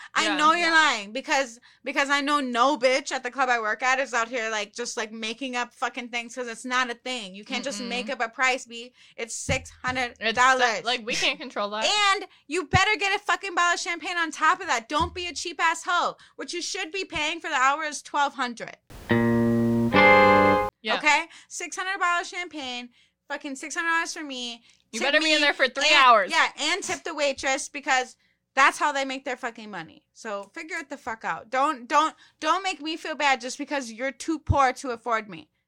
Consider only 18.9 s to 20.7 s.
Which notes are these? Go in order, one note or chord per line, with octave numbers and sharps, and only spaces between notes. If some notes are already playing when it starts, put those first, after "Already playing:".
A#2
G2 D4 G#4 C5 C6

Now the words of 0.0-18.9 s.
I Yeah, know you're lying because because I know no bitch at the club I work at is out here like just like making up fucking things because it's not a thing. You can't just Mm-mm. make up a price. B. It's six hundred dollars. like we can't control that. And you better get a fucking bottle of champagne on top of that. Don't be a cheap ass hoe. What you should be paying for the hour is twelve hundred.